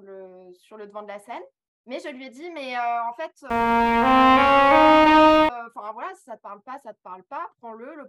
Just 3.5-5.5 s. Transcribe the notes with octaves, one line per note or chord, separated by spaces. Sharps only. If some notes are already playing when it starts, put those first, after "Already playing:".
Already playing: A#3
C4
C#4
D#4
D#4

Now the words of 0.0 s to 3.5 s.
le, sur le devant de la scène. Mais je lui ai dit, mais euh, en fait,